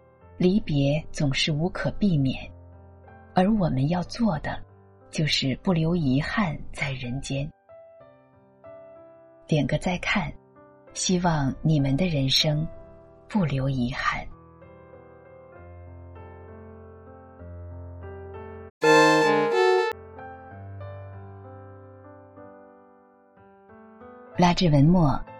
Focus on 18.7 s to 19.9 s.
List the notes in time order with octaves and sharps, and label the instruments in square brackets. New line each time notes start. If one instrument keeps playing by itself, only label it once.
[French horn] D#3 [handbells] A#4 [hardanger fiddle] C5 A5
[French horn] D3 [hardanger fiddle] G#3
[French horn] F#4 [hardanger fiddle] A4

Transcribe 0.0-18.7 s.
离别总是无可避免，而我们要做的，就是不留遗憾在人间。点个再看，希望你们的人生不留遗憾。